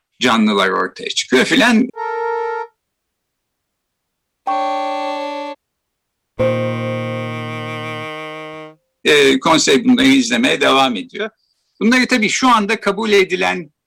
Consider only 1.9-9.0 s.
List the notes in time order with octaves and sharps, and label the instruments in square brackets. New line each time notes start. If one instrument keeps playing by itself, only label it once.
[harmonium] A4 A#4
[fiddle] D4 C#5 [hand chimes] G5 C#6
[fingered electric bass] A#2 [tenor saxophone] D#3 [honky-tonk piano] C5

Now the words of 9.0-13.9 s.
E, konsey bunları izlemeye devam ediyor. Bunları tabii şu anda kabul edilen